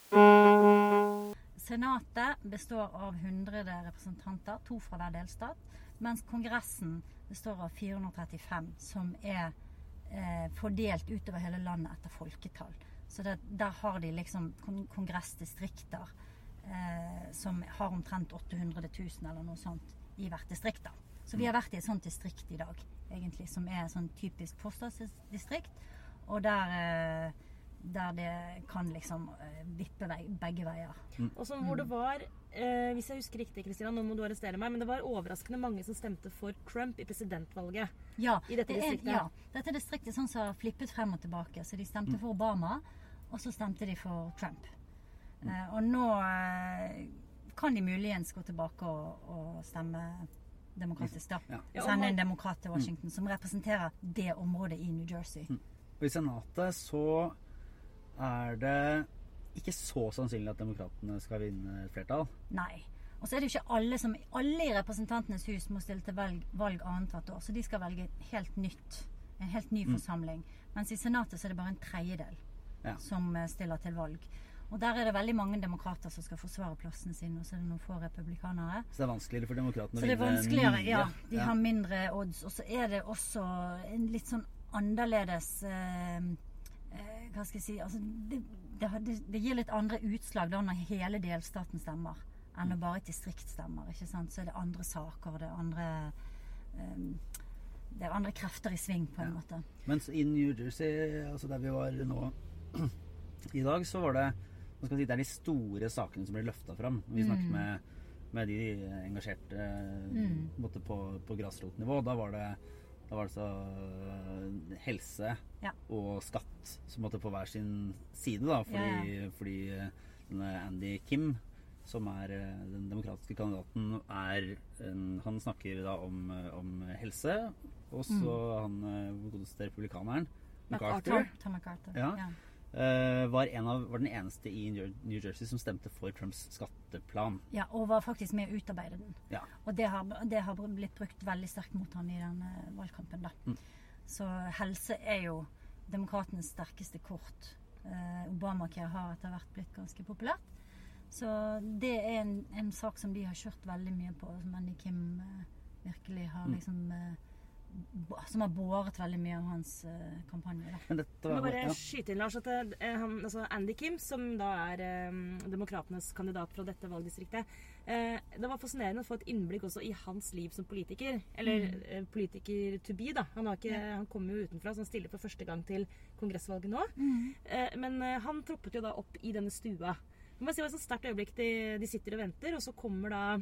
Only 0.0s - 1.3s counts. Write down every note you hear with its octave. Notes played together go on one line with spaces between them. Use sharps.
G#3
G#3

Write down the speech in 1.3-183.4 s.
Senatet består av 100 representanter, to fra hver delstat, mens Kongressen består av 435, som er eh, fordelt utover hele landet etter folketall. Så det, der har de liksom kongressdistrikter eh, som har omtrent 800 000 eller noe sånt i hvert distrikt. da. Så vi har vært i et sånt distrikt i dag, egentlig, som er sånn typisk forstadsdistrikt. Og der, eh, der det kan liksom eh, vippe vei, begge veier. Og så hvor det var, eh, hvis jeg husker riktig, Kristina, nå må du arrestere meg, men det var overraskende mange som stemte for Trump i presidentvalget. Ja, I dette det er, distriktet? ja, dette distriktet sånn som har flippet frem og tilbake. Så de stemte for Obama, og så stemte de for Trump. Eh, og nå eh, kan de muligens gå tilbake og, og stemme demokratisk, da. Ja. Ja, Sende en demokrat til Washington som representerer det området i New Jersey. Og i Senatet så er det ikke så sannsynlig at demokratene skal vinne et flertall. Nei. Og så er det jo ikke alle som Alle i Representantenes hus må stille til valg, valg annethvert år, så de skal velge helt nytt. En helt ny forsamling. Mens i Senatet så er det bare en tredjedel Ja. som eh, stiller til valg. Og der er det veldig mange demokrater som skal forsvare plassene sine, og så er det noen få republikanere. Så det er vanskeligere for demokratene Så det er vanskeligere, ja. De Ja. har mindre odds. Og så er det også en litt sånn annerledes eh, Hva skal jeg si altså, det, det, det, gir litt andre utslag da når hele delstaten stemmer, enn når bare et distrikt stemmer. ikke sant? Så er det andre saker, det er andre um, Det er andre krefter i sving, på en Ja. måte. Mens i New Jersey, altså der vi var nå i dag, så var det skal si, Det er de store sakene som ble løfta fram. Vi Mm. snakket med, med de engasjerte Mm. på, en på, på grasrotnivå. Da var det da var det så øh, helse Ja. og skatt som måtte på hver sin side, da. Fordi, Ja, fordi øh, denne Andy Kim, som er øh, den demokratiske kandidaten, er Han snakker da om, om helse. Og så han øh, godeste republikaneren, MacArthur, MacArthur. Ja. Øh, var, en av, var den eneste i New Jersey som stemte for Trumps skatteplan. ja, og var faktisk med å utarbeide den. Ja. Og det har, det har blitt brukt veldig sterkt mot han i den eh, valgkampen. da. Mm. Så helse er jo demokratenes sterkeste kort. Eh, Obamacare har etter hvert blitt ganske populært. Så det er en, en sak som de har kjørt veldig mye på, som Andy Kim eh, virkelig har Mm. liksom eh, Som har båret veldig mye av hans uh, kampanje. da. Men dette Jeg må var bare ja. skyte inn, Lars, at eh, han, altså Andy Kim, som da er um, demokratenes kandidat fra dette valgdistriktet uh, Det var fascinerende å få et innblikk også i hans liv som politiker. Eller eh, politiker to be, da. Han, har ikke, han kommer jo utenfra, så han stiller for første gang til kongressvalget nå. Eh, men han troppet jo da opp i denne stua. Si Det var et sånt sterkt øyeblikk. De, de sitter og venter, og så kommer da